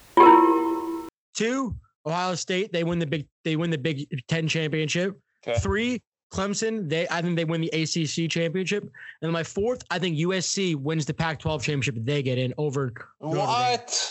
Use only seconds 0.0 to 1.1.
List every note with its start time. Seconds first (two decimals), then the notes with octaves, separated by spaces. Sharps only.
0.17 F4
0.20 G4
0.23 A#4
0.26 E4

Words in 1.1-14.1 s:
Two, Ohio State, they win the big they win the Big Ten championship. Okay. Three, Clemson. They I think they win the ACC championship. And then my fourth, I think USC wins the Pac-12 championship. They get in over What?